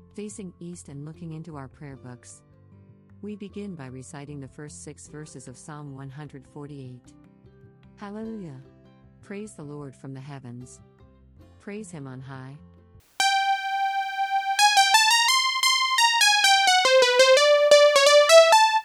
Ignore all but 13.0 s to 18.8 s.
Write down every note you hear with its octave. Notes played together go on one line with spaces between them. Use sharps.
G5
G#5
G5
A5
A#5
C6
C6
A#5
G#5
G5
F#5
C5
B4
C5
D5
D5
C#5
D5
E5
A5